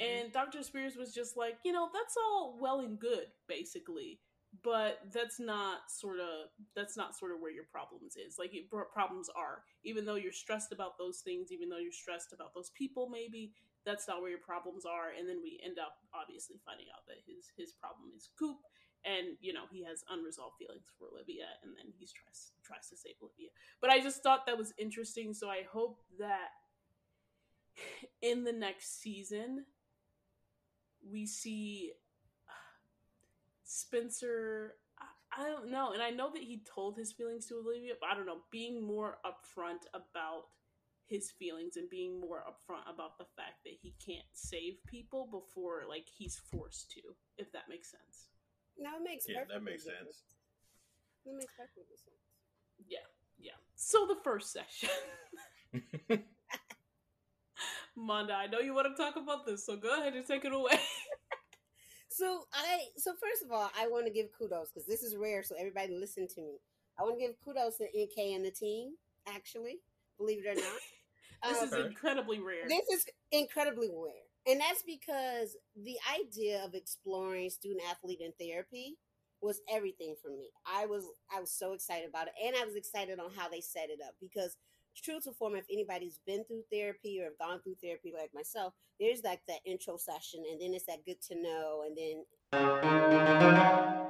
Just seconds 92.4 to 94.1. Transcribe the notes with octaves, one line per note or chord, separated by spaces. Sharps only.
C#3
D#3
D#3
D#3
F3
F#3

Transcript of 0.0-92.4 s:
and Dr. Spears was just like you know that's all well and good basically but that's not sort of that's not sort of where your problems is like problems are even though you're stressed about those things even though you're stressed about those people maybe that's not where your problems are. And then we end up obviously finding out that his his problem is coop and you know he has unresolved feelings for olivia and then he tries tries to save olivia. But i just thought that was interesting. So i hope that in the next season we see uh, spencer I don't know. And I know that he told his feelings to Olivia, but I don't know, being more upfront about his feelings and being more upfront about the fact that he can't save people before like he's forced to, if that makes sense. No, it makes yeah, that makes sense. sense. That makes perfect sense. Yeah, yeah. So the first session. Monda, I know you want to talk about this, so go ahead and take it away. so I so first of all, I want to give kudos because this is rare, so everybody listen to me. I want to give kudos to NK and the team, actually believe it or not. this um, is incredibly rare. This is incredibly rare. And that's because the idea of exploring student athlete and therapy was everything for me. I was I was so excited about it, and I was excited on how they set it up because true to form, if anybody's been through therapy or have gone through therapy like myself, there's like that intro session, and then it's that good to know, and then